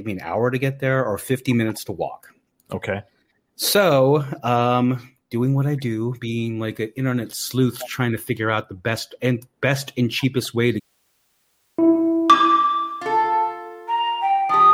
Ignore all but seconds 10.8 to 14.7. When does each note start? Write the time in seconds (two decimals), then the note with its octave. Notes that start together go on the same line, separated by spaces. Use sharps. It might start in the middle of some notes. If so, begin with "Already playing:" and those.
11.79 E4
12.30 D6
13.01 F4 A4
13.88 A#5
14.22 G5
14.49 F3 G4 D#6